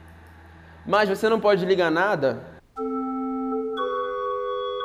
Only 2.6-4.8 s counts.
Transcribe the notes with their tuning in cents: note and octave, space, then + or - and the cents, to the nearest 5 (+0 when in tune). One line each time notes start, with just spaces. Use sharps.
C4 +0 A4 +0
G#4 -30 B4 +10 C#6 +20